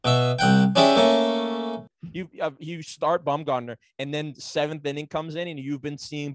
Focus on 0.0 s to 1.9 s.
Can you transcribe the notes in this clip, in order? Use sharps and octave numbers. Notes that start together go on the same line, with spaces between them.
B2 E5
C2 F#5 G5
C#4 D4 E4 G4 G#4
A3 A#3 C#4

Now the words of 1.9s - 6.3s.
You uh, you start Bumgarner, and then seventh inning comes in, and you've been seeing